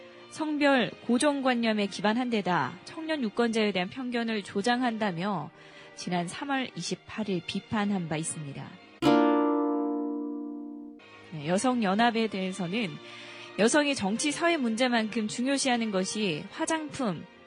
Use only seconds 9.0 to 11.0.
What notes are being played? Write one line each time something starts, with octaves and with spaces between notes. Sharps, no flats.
A#3 D4 E4 F4